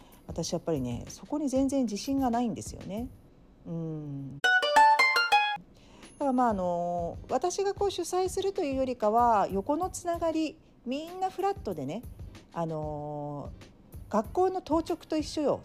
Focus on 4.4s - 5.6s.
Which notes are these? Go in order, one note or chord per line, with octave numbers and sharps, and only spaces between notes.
F#5
D5
A5
C6
F6
G#5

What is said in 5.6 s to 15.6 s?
だからまああの私がこう主催するというよりかは横のつながりみんなフラットでね、あのー、学校の当直と一緒よ。